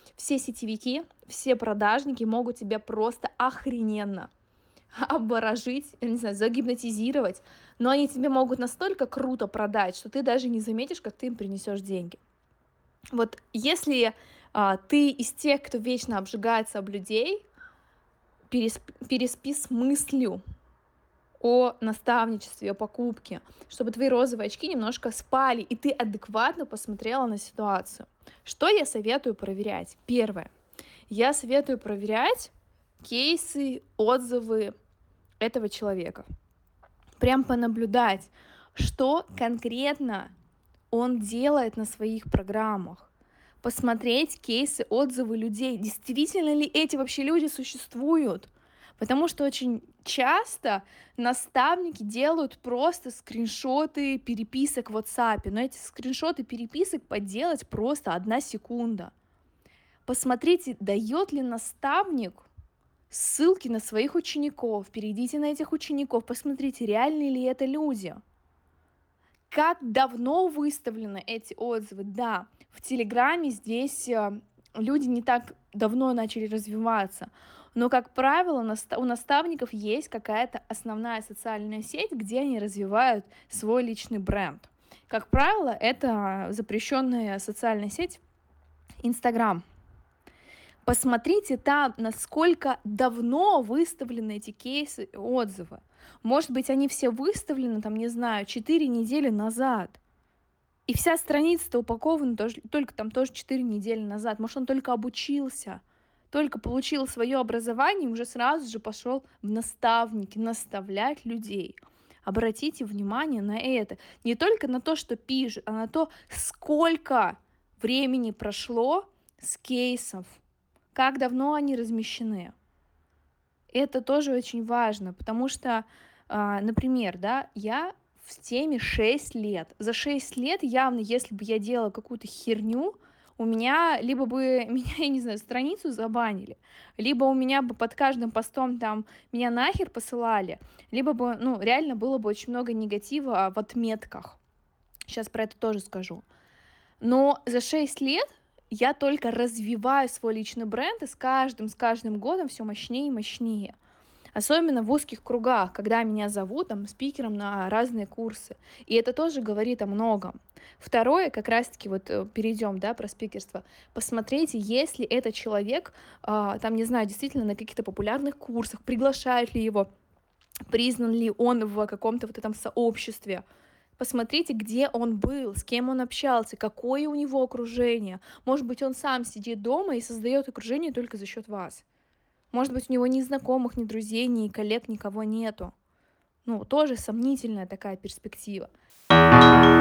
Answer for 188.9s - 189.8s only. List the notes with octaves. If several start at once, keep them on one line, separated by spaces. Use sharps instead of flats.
E2 E4 G#4
B2
E4 G#4
E2
E4